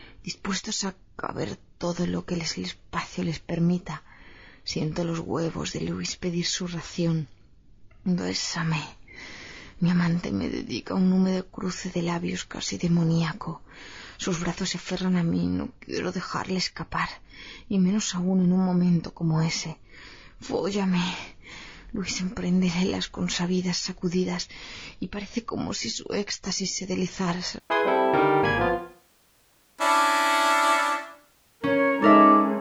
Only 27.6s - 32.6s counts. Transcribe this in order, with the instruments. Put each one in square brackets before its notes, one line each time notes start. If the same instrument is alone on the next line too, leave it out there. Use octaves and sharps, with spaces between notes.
[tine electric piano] E4 G#4 B4 G#5 C6 D#6
G3 C4 E4 A4
D3 D#3 G3 A#4
G#1 A#3 G#5 B5 G#6
F3 B3 F4
[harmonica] C#4 D4 E4
[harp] C#4 [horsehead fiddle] A#4 C#5
[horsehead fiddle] G#3 C#4 [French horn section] D#4 [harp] A4 A#4 E5 [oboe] D5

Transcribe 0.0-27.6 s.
dispuestos a caber todo lo que el espacio les permita. Siento los huevos de Luis pedir su ración. Bésame. Mi amante me dedica un húmedo cruce de labios casi demoníaco. Sus brazos se aferran a mí, no quiero dejarle escapar, y menos aún en un momento como ese. Fóllame. Luis emprende las consabidas sacudidas y parece como si su éxtasis se deslizara